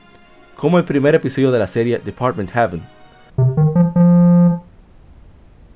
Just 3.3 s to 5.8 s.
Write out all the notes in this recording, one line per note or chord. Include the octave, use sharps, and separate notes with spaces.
C3
D#3
F3
F3